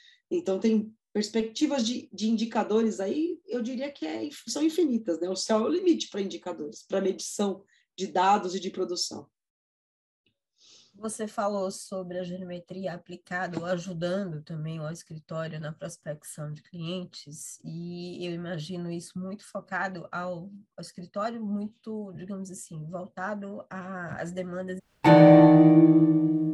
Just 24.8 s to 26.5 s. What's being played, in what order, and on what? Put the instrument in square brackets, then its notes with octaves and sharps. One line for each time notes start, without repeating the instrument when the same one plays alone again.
[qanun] D#3 D5 [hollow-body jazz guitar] E3 F#5 A5 [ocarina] E4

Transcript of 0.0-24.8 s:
Então, tem perspectivas de, de indicadores aí, eu diria que é, são infinitas, né? O céu é o limite para indicadores, para medição de dados e de produção. Você falou sobre a geometria aplicada ou ajudando também o escritório na prospecção de clientes, e eu imagino isso muito focado ao, ao escritório, muito, digamos assim, voltado às demandas